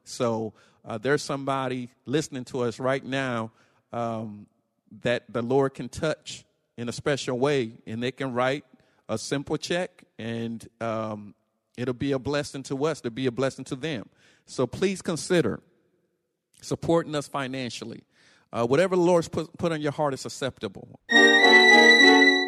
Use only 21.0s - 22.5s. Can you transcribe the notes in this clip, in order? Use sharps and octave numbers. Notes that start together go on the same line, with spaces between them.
A#3 D4 G4 A#6
A#3 C#4 F#4 A4 B6
A#3 D#4 G#4
C#4 F#4 A4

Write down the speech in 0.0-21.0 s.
So uh, there's somebody listening to us right now um, that the Lord can touch in a special way, and they can write a simple check, and um, it'll be a blessing to us, to be a blessing to them. So please consider supporting us financially. Uh, whatever the Lord's put, put on your heart is acceptable.